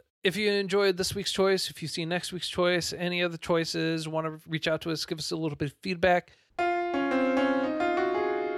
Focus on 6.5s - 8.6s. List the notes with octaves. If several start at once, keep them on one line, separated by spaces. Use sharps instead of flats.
F4
C#4
C4
C#4
D#4
F4
F#4
G#4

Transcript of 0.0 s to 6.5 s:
if you enjoyed this week's choice, if you see next week's choice, any other choices, want to reach out to us, give us a little bit of feedback,